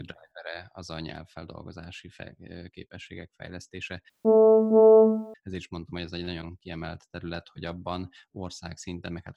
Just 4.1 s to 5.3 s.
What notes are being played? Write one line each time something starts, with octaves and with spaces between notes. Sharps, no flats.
A3
A3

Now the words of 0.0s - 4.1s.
drivere az a nyelvfeldolgozási fe- képességek fejlesztése.